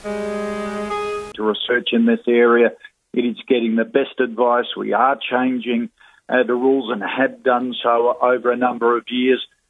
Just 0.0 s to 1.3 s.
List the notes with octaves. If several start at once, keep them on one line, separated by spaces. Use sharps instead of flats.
G3 G#3
G#4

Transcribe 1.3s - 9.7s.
to research in this area. It is getting the best advice. We are changing uh, the rules and have done so over a number of years.